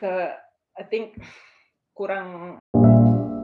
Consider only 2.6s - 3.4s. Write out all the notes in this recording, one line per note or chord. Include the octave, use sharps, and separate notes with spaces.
A#1 A#2 G3
E5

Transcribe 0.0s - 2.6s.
ke, I think kurang